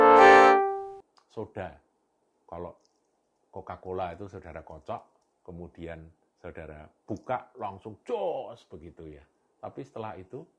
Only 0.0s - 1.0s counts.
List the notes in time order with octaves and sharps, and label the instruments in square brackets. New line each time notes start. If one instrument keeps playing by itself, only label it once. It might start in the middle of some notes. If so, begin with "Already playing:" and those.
Already playing: [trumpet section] A#3 D4 A4 C5
[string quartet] G4